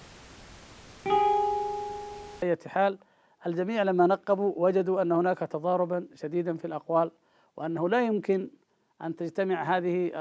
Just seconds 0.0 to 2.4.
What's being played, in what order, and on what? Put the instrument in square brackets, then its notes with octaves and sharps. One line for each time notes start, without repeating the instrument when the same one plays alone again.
[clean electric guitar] G4 G#4